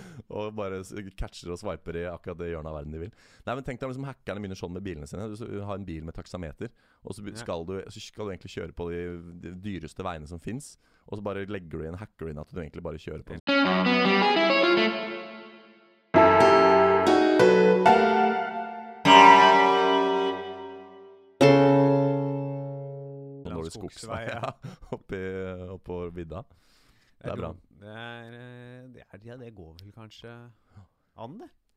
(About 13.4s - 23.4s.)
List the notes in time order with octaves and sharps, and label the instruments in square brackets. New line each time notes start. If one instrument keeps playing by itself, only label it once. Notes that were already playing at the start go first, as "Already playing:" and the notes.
[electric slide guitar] C#4
F#2
B3
G3
G#4
E4
C#5
F4
A3
[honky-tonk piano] F#2 E4 A4
[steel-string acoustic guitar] G4
D#4 F#4 G#4
[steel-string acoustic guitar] F#3 A4 [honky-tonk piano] B4
[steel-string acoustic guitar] A3 G4 A#4 [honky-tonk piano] F5 F#5 A5
[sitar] F#2 G3
[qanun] C#3 A4 C6